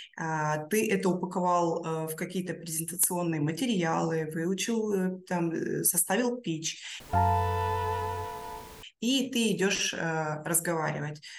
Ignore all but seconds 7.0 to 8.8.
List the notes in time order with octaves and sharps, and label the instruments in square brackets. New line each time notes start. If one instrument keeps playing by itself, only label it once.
[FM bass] F#2 [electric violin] A4 B4 [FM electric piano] F5 A5 A#5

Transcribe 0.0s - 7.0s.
А, ты это упаковал э, в какие-то презентационные материалы, выучил, э, там, э, составил пич,